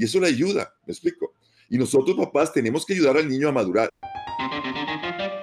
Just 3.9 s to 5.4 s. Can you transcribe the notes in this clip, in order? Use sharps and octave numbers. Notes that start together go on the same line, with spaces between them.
G5
G#5
A#5
C3 C6
D3
C6
C3
D3 A#5
D#3 G#5
F3 F5
G3 D5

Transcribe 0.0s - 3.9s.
eso le ayuda, me explico. Y nosotros papás tenemos que ayudar al niño a madurar.